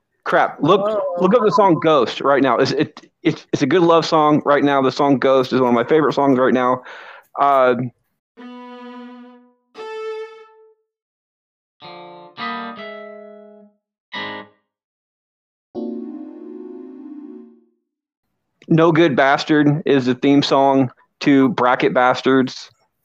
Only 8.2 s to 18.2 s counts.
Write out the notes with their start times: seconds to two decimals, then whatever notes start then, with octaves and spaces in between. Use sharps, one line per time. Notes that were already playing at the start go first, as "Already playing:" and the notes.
8.37 B3
9.76 A4
11.82 D3 F3
12.38 D3 G3 A#3 C5 D#5 B5
12.77 G#3 E5
14.14 G#2 G#3 C4 D4 A#5 B5
15.75 A#3 C4 D4 D#4 F4 F#4